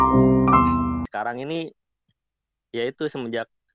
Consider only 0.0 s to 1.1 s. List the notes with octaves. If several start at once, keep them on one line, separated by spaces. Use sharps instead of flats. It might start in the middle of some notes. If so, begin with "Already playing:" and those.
Already playing: C2 A#5 C6 D6
C3 G3 C4
D6
E2 C6 E6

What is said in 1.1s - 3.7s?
sekarang ini ya itu semenjak